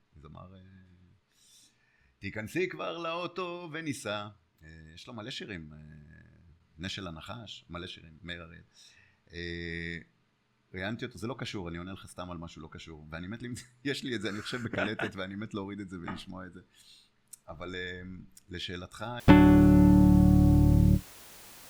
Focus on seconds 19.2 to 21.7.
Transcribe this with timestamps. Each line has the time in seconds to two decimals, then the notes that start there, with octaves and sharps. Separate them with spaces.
19.28 D1 F#3 D4